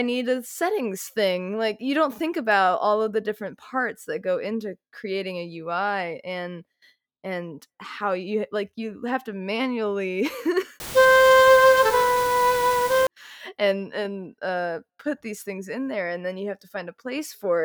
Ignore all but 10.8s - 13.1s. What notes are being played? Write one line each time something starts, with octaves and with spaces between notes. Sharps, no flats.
C5
A4
B4
C5